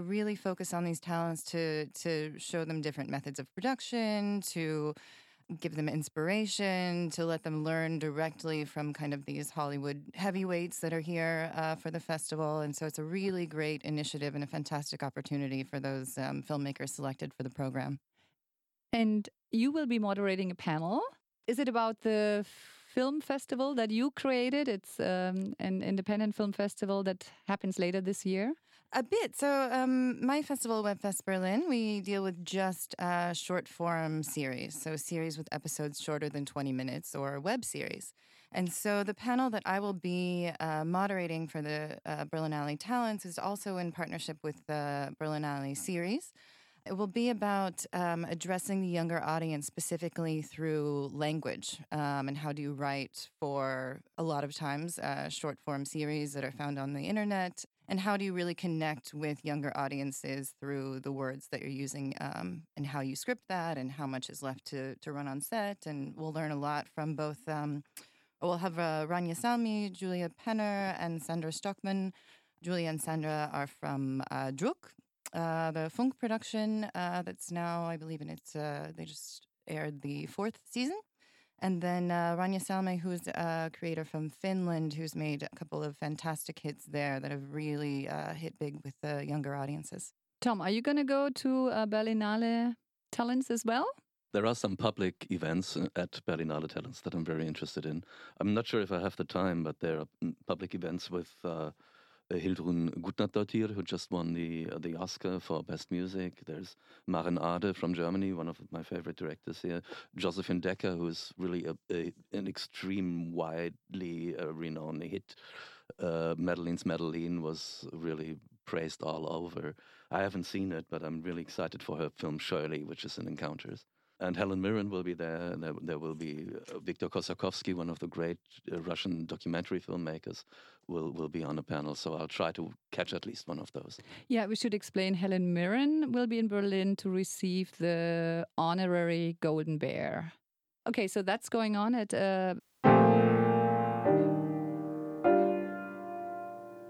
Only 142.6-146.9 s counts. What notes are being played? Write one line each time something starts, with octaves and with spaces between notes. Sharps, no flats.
A#2 F3 A3 C4 G4
D#3 G3 D4 G4
G3 D4 F4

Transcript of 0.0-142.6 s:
really focus on these talents to to show them different methods of production, to give them inspiration, to let them learn directly from kind of these Hollywood heavyweights that are here uh, for the festival. And so it's a really great initiative and a fantastic opportunity for those um, filmmakers selected for the program. And you will be moderating a panel. Is it about the film festival that you created? It's um, an independent film festival that happens later this year. A bit. So, um, my festival, Webfest Berlin, we deal with just uh, short form series. So, series with episodes shorter than 20 minutes or web series. And so, the panel that I will be uh, moderating for the uh, Berlinale Talents is also in partnership with the Berlinale series. It will be about um, addressing the younger audience specifically through language um, and how do you write for a lot of times uh, short form series that are found on the internet and how do you really connect with younger audiences through the words that you're using um, and how you script that and how much is left to, to run on set and we'll learn a lot from both um, we'll have uh, Rania Salmi, Julia Penner, and Sandra Stockman. Julia and Sandra are from uh, Druck, uh, the Funk production uh, that's now, I believe, in its, uh, they just aired the fourth season. And then uh, Rania Salme, who's a creator from Finland, who's made a couple of fantastic hits there that have really uh, hit big with the younger audiences. Tom, are you going to go to uh, Berlinale Talents as well? There are some public events at Berlinale Talents that I'm very interested in. I'm not sure if I have the time, but there are mm, public events with uh, uh, Hiltrun Gudnadottir, who just won the uh, the Oscar for Best Music. There's Maren Ade from Germany, one of my favorite directors here. Josephine Decker, who is really a, a, an extreme, widely uh, renowned hit. Uh, Madeline's Madeline was really praised all over. I haven't seen it, but I'm really excited for her film Shirley, which is in Encounters and Helen Mirren will be there. And there, there will be uh, Viktor Kossakovsky, one of the great uh, Russian documentary filmmakers, will will be on a panel. So I'll try to catch at least one of those. Yeah, we should explain. Helen Mirren will be in Berlin to receive the honorary Golden Bear. Okay, so that's going on at uh,